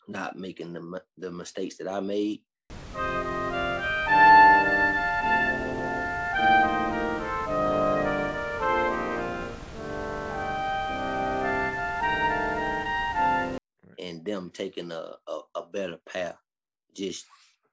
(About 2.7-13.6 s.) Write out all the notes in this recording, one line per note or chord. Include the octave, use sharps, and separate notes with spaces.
F2 C3 F3 C5 D#5
C5 D#5
D5 F5
D#5 G5
G2 D#3 G3 D4 F5 A5
F5 A5
F5 A5
D2 C3 F3 A3 F5 A5
F5 A5
A2 F3 A#3 D#4 D#5 G5
C5 D#5
G4 A#4
A4 C5
F2 D3 G3 A#3 C5 D#5
A#4 D5
A#4 D5
A#1 A#2 F3 C4 A4 C5
D#4 G4
F4
G1 G2 D3 A3
D#5 G5
C2 C3 G3 D4
F5 A5
F5 A5
G2 D#3 A3 G5 A#5
F5 A5
G5 A#5
G5 A#5
G2 D3 F3 C4 F5 A5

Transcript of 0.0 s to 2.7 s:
not making the the mistakes that I made